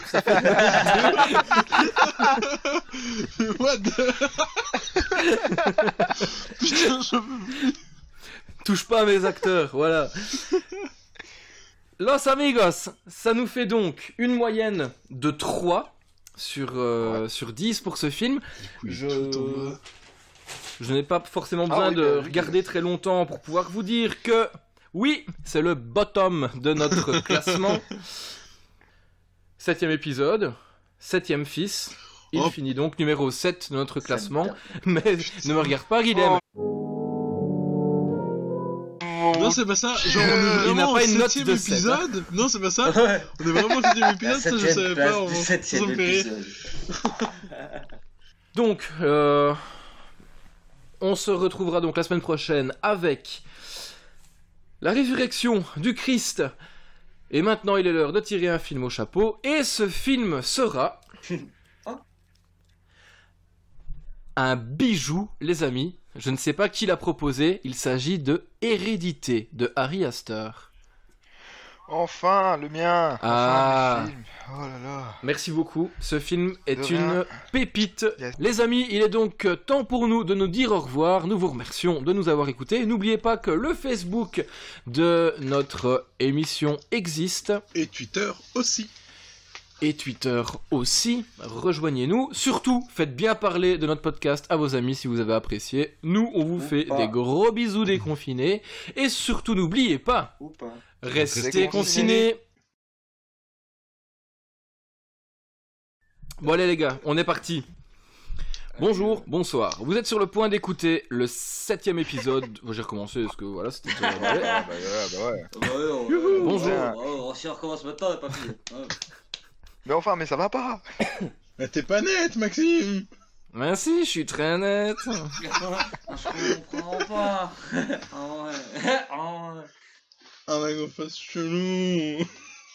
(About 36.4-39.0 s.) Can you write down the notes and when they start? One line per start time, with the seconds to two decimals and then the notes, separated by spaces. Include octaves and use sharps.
36.55 G2 D#3 G#3 B3 G#4
36.93 A4
37.32 G2 D3 F#3 A#3
37.71 A4
38.09 C3 F3 G#3 A#4
38.47 B4